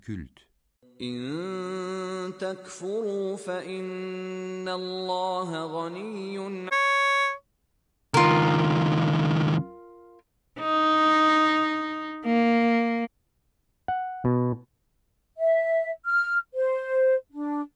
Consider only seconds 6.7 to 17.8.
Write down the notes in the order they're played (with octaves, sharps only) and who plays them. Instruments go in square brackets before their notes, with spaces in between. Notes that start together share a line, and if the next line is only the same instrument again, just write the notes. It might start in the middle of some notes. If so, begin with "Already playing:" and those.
[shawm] C#5
[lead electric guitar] C#2 D#3 [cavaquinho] F4 A#4
[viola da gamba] D#4
A#3
[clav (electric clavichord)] F#5
B2
[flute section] E5
F6
C5
D4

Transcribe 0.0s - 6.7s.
culte? إن تكفروا فإن الله غني